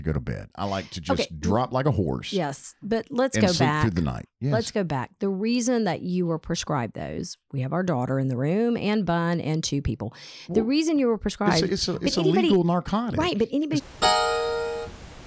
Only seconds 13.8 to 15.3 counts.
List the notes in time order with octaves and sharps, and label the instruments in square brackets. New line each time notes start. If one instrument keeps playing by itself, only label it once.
[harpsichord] G#4 A#4 D#5 F#5 G#5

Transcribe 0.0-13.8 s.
to go to bed. I like to just Okay. drop like a horse Yes, but let's and go sleep back. through the night. Yes. Let's go back. The reason that you were prescribed those, we have our daughter in the room and Bun and two people. The Well, reason you were it's prescribed, a, it's a, it's a anybody- legal narcotic. right? But anybody